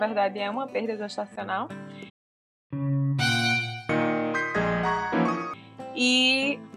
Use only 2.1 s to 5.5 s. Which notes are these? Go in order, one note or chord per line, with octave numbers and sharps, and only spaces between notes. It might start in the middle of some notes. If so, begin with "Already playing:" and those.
C#3
A#2 F4 F#5 G5
A#2 D#3 D#5 C#7
C6 D#6 G6 B6 C7
A#1 G#3 G#4 D#5 G#6 A#6
F#5 A#5 C#6 G#6
E3 F3 A#3 C#4 D#4 E4
C#6 D#6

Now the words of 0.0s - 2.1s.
verdade é uma perda gestacional.